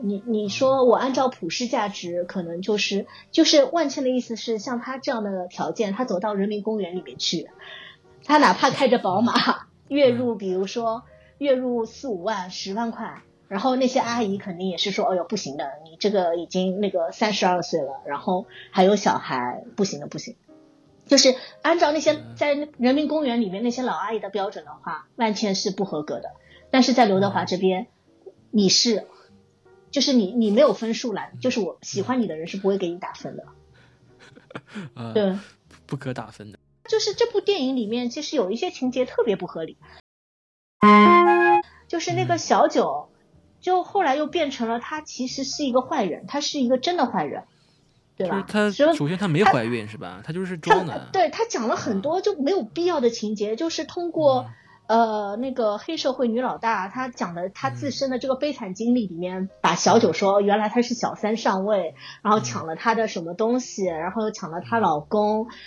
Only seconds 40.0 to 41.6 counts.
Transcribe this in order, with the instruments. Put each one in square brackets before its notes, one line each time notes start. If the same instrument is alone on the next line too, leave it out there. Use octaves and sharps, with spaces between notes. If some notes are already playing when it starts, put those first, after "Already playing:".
[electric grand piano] G#3 [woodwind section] C6
[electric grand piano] F4
[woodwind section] G#5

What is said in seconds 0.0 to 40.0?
你你说我按照普世价值，可能就是就是万茜的意思是，像他这样的条件，他走到人民公园里面去，他哪怕开着宝马，月入比如说月入四五万、十万块，然后那些阿姨肯定也是说，哎呦不行的，你这个已经那个三十二岁了，然后还有小孩，不行的不行。就是按照那些在人民公园里面那些老阿姨的标准的话，万茜是不合格的。但是在刘德华这边。你是，就是你，你没有分数来，就是我喜欢你的人是不会给你打分的，对，不可打分的。就是这部电影里面其实有一些情节特别不合理，